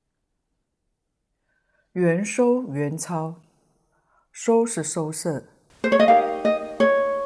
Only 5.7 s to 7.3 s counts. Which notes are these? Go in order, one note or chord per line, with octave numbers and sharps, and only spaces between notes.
C5
C#5
D#5
D#4 G4 A#4 F5
D#5
C#5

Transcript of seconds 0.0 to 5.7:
圆收圆超，收是收摄。